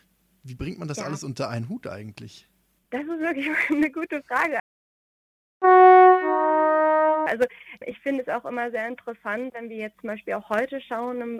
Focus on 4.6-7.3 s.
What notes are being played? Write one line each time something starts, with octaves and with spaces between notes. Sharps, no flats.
F#4
D#4